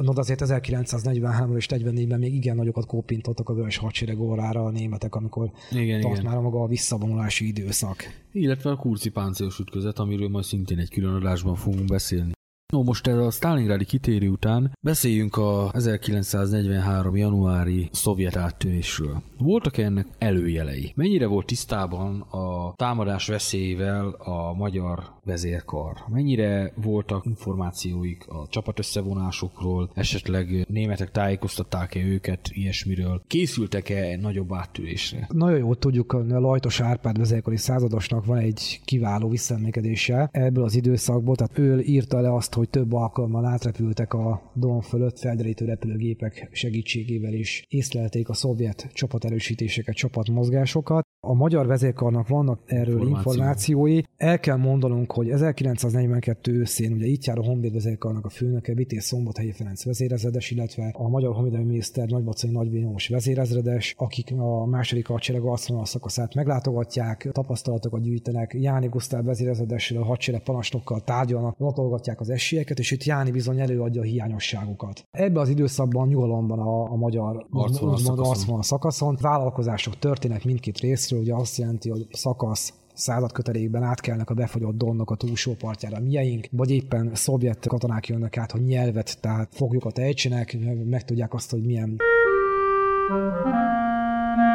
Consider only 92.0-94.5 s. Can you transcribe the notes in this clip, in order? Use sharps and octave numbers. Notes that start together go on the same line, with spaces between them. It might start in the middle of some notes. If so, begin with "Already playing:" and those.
Already playing: A#4
G4
G3
F3
C4
A#3
A#3